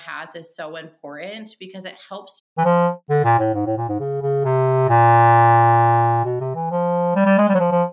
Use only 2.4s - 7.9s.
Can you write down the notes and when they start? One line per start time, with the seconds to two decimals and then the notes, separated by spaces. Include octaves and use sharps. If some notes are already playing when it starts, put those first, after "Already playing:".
2.58 E3
2.65 F3
3.10 D3
3.24 A#2
3.39 A2
3.55 G#2
3.66 A2
3.77 A#2
3.89 G#2
4.00 C#3
4.22 C#3
4.45 C3
4.89 A#2
6.25 B2
6.41 C3
6.55 E3
6.71 F3
7.16 G3
7.26 G3
7.38 G#3
7.49 G3
7.55 F#3
7.60 F3
7.72 F3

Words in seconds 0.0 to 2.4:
has is so important because it helps